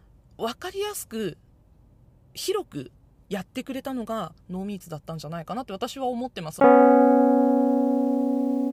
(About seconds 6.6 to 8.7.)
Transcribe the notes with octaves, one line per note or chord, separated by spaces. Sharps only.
B3 C#4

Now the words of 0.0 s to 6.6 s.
分かりやすく広くやってくれたのがノーミーツだったんじゃないかなって私は思ってます。